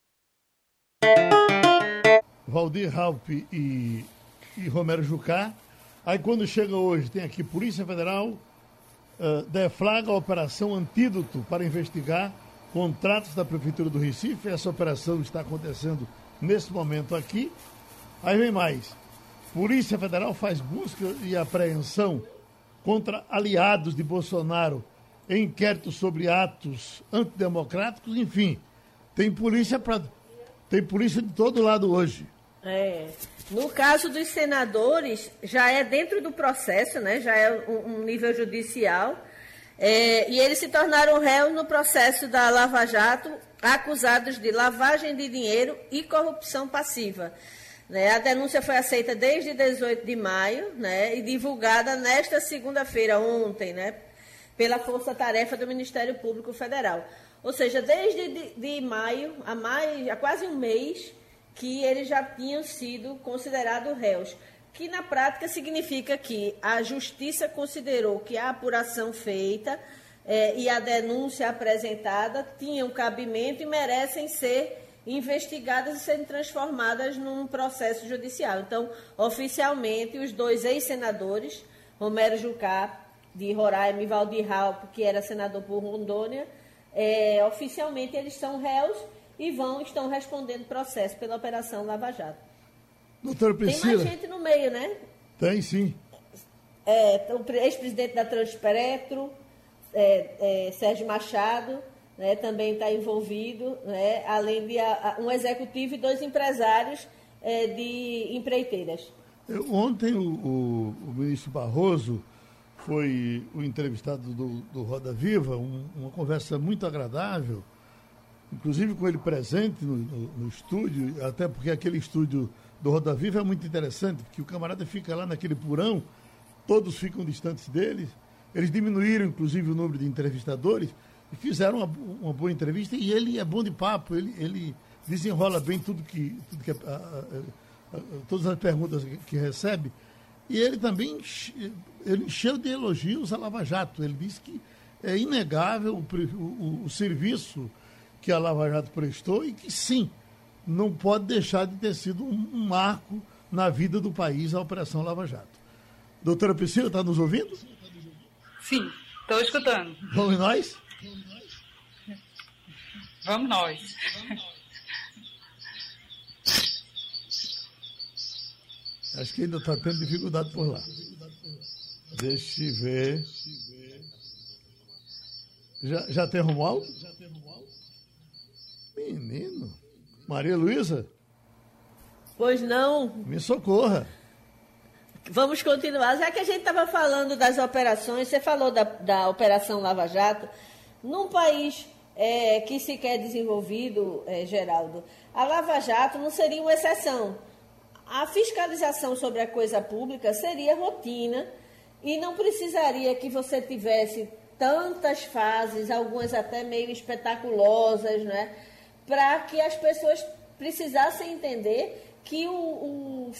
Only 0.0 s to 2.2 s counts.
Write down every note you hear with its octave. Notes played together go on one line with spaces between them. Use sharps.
A3
F3
G#4
G3
F4
G#3
A3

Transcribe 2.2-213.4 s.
Valdir Raup e, e Romero Jucá Aí quando chega hoje, tem aqui Polícia Federal, deflaga a Operação Antídoto para investigar contratos da Prefeitura do Recife. Essa operação está acontecendo nesse momento aqui. Aí vem mais. Polícia Federal faz busca e apreensão contra aliados de Bolsonaro em inquérito sobre atos antidemocráticos, enfim. Tem polícia para tem polícia de todo lado hoje. É. No caso dos senadores, já é dentro do processo, né? já é um, nível judicial. É, e eles se tornaram réus no processo da Lava Jato, acusados de lavagem de dinheiro e corrupção passiva. Né? A denúncia foi aceita desde 18 de maio né? e divulgada nesta segunda-feira, ontem, né? pela Força Tarefa do Ministério Público Federal. Ou seja, desde de, de maio, a, mais, há quase um mês, que eles já tinham sido considerados réus, que na prática significa que a justiça considerou que a apuração feita eh, e a denúncia apresentada tinham cabimento e merecem ser investigadas e serem transformadas num processo judicial. Então, oficialmente, os dois ex-senadores, Romero Jucá, de Roraima, e Valdir Raup, que era senador por Rondônia, eh, oficialmente eles são réus e vão, estão respondendo processo pela Operação Lava Jato. Doutora Priscila. Tem mais gente no meio, né? Tem, sim. É, o ex-presidente da Transpetro, é, é, Sérgio Machado, né, também está envolvido, né, além de a, um executivo e dois empresários é, de empreiteiras. Ontem o, o, o, ministro Barroso foi o entrevistado do, do Roda Viva, um, uma conversa muito agradável inclusive com ele presente no, no, no, estúdio, até porque aquele estúdio do Roda Viva é muito interessante, porque o camarada fica lá naquele porão, todos ficam distantes deles. Eles diminuíram, inclusive, o número de entrevistadores e fizeram uma, uma boa entrevista. E ele é bom de papo, ele, ele desenrola bem tudo que. Tudo que a, a, a, todas as perguntas que recebe. E ele também ele encheu de elogios a Lava Jato. Ele disse que é inegável o, o, o serviço que a Lava Jato prestou e que, sim, não pode deixar de ter sido um, um marco na vida do país a Operação Lava Jato. Doutora Priscila, está nos ouvindo? Sim, estou escutando. Vamos nós? Vamos nós. Acho que ainda está tendo dificuldade por lá. Deixa eu ver. Já, já tem Romualdo? Já tem Romualdo? Menino. Maria Luísa? Pois não. Me socorra. Vamos continuar. Já que a gente estava falando das operações, você falou da, da Operação Lava Jato. Num país é, que se quer desenvolvido, é, Geraldo, a Lava Jato não seria uma exceção. A fiscalização sobre a coisa pública seria rotina e não precisaria que você tivesse tantas fases, algumas até meio espetaculosas, né? Para que as pessoas precisassem entender que o, o,